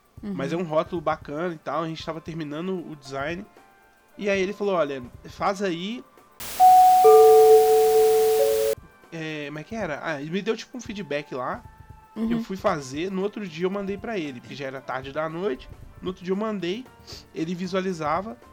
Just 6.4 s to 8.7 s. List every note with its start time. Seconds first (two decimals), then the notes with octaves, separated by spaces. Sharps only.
6.60 F#5
7.04 A4
7.50 A4
7.94 A4
8.39 C#5